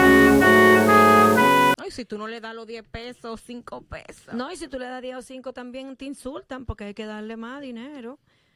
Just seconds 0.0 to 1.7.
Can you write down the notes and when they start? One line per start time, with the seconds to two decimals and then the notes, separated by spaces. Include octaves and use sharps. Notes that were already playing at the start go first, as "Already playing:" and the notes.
Already playing: D2 C#3 G#3 C#4 F#4
0.39 G#2 F#3 A3 F#4
0.88 G#4
1.36 C#3 F#3 B3 B4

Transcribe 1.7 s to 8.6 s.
Ay, si tú no le das los 10 pesos, 5 pesos. No, y si tú le das 10 o 5 también te insultan porque hay que darle más dinero.